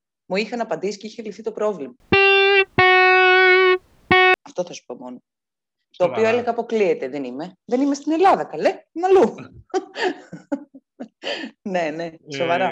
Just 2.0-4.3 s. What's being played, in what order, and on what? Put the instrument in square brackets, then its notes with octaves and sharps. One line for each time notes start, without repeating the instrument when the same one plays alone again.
[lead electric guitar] G4
F#4
F#4